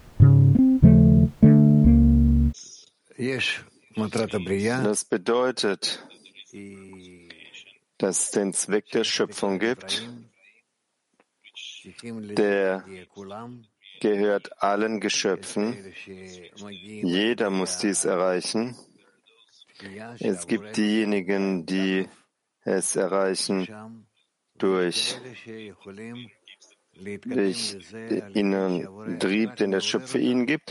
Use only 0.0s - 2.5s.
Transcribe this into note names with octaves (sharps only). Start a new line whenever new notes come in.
G#2 C#3
A#3 C4
D#2 C#3 F3 A3
D3 A3
C#2 A#3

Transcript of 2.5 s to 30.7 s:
Das bedeutet, dass es den Zweck der Schöpfung gibt, der gehört allen Geschöpfen. Jeder muss dies erreichen. Es gibt diejenigen, die es erreichen durch durch inneren Trieb, den der Schöpfer ihnen gibt.